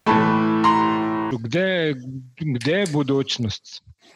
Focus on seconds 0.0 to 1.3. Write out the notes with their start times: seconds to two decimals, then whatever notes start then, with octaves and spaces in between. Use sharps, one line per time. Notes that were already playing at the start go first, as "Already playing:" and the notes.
0.06 A2 E3 A3 A5 B5
0.64 A#5 C6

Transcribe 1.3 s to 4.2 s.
Gde, gde je budućnost?